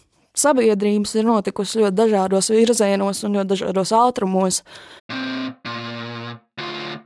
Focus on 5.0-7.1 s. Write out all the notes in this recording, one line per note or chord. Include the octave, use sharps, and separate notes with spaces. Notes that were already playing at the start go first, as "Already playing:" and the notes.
A#2 C4
A#2
D2 F4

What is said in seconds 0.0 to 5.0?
sabiedrības ir notikusi ļoti dažādos virzienos un ļoti dažādos ātrumos.